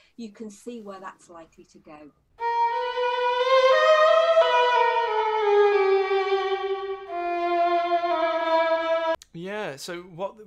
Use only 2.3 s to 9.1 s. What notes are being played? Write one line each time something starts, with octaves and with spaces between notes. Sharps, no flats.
A#4
B4
C5
D#5
E5
B4
A#4
A4
G#4
G4
F4
E4
E4
E4